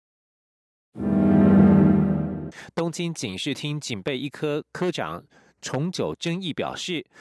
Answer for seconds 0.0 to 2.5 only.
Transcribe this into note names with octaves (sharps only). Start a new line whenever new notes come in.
E2 G2 D#3 F3 G3 A3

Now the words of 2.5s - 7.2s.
东京警视厅警备一科科长重久争议表示，